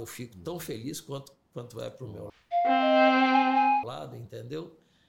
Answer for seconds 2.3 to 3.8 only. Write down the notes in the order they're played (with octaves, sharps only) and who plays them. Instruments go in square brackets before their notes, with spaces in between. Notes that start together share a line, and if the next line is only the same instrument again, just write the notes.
[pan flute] F5
[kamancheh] C4
[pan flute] D#5
G5
G5
G#5
G#5